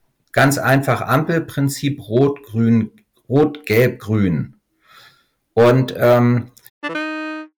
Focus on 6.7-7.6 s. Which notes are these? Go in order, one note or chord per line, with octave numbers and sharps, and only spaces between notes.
D4
E3
D#4